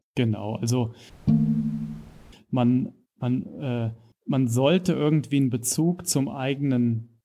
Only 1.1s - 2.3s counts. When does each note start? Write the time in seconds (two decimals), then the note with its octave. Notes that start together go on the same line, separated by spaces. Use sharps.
1.27 D#3 A3 A#3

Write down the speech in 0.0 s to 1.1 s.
Genau, also